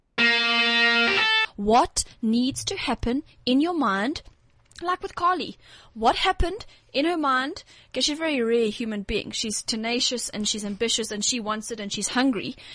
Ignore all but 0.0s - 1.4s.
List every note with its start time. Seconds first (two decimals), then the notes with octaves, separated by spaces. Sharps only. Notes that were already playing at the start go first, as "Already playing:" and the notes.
0.18 A#3
1.07 G4
1.17 A4